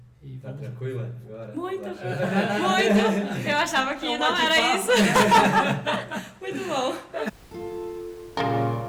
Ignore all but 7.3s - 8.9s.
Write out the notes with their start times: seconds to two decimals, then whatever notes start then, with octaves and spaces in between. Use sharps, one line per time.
7.51 F4 A4
8.37 A#2 C#3 G3 A#3 F4 A#4 D5